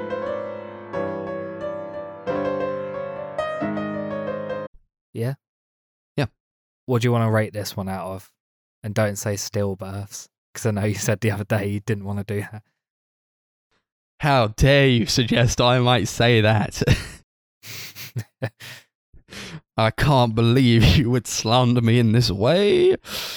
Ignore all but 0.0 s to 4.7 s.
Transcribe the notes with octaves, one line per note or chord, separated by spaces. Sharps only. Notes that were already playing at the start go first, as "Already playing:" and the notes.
Already playing: G#2 F3 A3 B4 C5
C5
C#5
D5
G2 E3 G3 C#5
C#5
D5
D5
G2 D3 G3 C5
C#5
C5
C5
C#5
D5
D#5
G#2 D#3 G#3 E5
D#5
D5
C#5
C5
C5